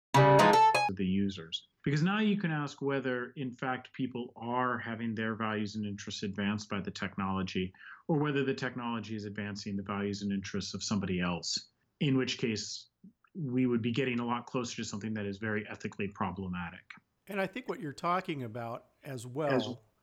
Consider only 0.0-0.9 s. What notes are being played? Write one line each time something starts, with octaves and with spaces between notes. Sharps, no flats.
C#3 G3
E3 F3 G#3 D#4
A4
G#5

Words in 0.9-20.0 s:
of the users. Because now you can ask whether, in fact, people are having their values and interests advanced by the technology, or whether the technology is advancing the values and interests of somebody else, in which case we would be getting a lot closer to something that is very ethically problematic. And I think what you're talking about as well as,